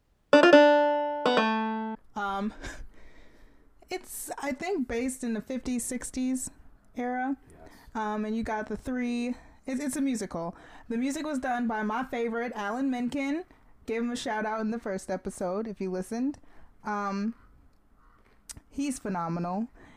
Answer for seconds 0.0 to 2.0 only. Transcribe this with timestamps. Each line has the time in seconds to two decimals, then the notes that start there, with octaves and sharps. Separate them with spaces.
0.33 D4
0.43 F4
0.53 D4
1.26 B3
1.37 A3